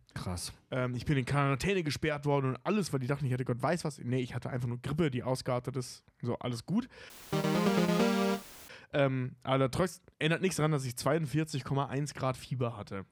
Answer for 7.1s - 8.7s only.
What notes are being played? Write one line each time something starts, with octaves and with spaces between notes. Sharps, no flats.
D#3 G3
D#3 G3
F3 G#3
G3 A#3
F3 G#3
F3 G#3
G3 A#3